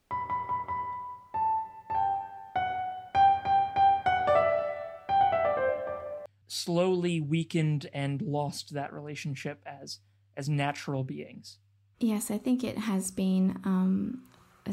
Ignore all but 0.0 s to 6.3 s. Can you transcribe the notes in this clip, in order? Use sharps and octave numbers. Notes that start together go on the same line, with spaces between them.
B5
B5
B5
B5
A5
A5
G5
F#5
G5
G5
G5
F#5
D5
E5
G5
F#5
E5
D5
C5
D5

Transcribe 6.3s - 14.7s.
slowly weakened and lost that relationship as as natural beings? Yes, I think it has been um, a